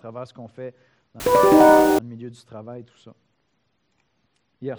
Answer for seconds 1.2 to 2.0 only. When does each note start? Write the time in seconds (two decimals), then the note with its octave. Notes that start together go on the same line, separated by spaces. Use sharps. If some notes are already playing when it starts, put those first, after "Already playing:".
1.26 B4
1.35 D5
1.43 G4
1.52 D#4
1.60 F#5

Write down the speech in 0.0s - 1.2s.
travers ce qu'on fait dans